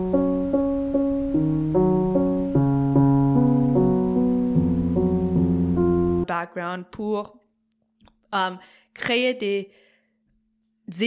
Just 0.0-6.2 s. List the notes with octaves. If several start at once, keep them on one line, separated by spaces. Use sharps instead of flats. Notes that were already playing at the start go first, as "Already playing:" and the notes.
Already playing: F#3
C#4
C#4
C#4
D#3
F#3
C#4
C#3
C#3
B3
F#3
B3
F2
F#3
F2
F4